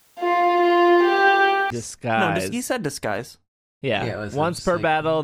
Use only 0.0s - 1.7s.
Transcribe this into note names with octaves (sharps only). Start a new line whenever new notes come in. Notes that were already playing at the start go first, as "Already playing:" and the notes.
F4
F4
G4